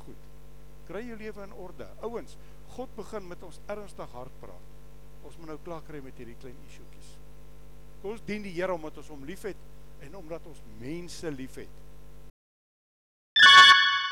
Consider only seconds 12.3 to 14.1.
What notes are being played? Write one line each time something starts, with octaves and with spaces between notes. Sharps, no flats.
C#6 F#6 G#6 A6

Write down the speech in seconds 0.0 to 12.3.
goed, kry jou lewe in orde. Ouens, God begin met ons ernstig hart praat. Ons moet nou klaar kry met hierdie klein isuetjies. Kom ons dien die Here omdat ons hom liefhet en omdat ons mense liefhet.